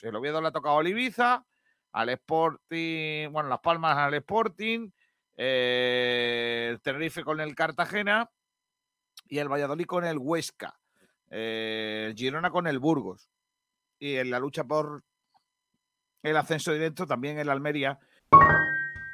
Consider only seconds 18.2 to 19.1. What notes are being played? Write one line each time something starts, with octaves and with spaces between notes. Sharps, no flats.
C#6
A#6
G6